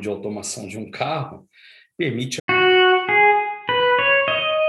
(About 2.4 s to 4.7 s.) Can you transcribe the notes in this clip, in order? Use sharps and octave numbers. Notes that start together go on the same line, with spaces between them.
F#4
G#4
B4
C#5
D#5